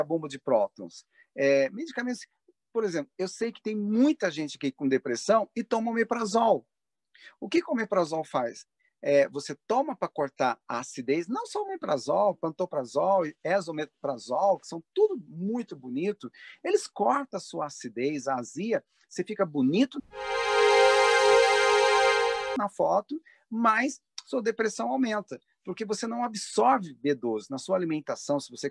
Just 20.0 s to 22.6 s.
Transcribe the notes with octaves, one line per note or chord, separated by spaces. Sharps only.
G#4 A#4 C5 G5 C7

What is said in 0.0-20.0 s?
bomba de prótons. É, medicamentos, por exemplo, eu sei que tem muita gente aqui com depressão e toma omeprazol. O que o omeprazol faz? É, você toma para cortar a acidez, não só o omeprazol, pantoprazol, esomeprazol, que são tudo muito bonito, eles cortam a sua acidez, a azia, você fica bonito